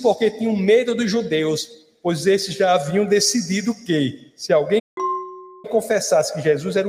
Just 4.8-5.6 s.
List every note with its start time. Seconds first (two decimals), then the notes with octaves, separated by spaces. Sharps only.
4.97 F#4 C6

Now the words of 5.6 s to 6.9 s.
confessasse que Jesus era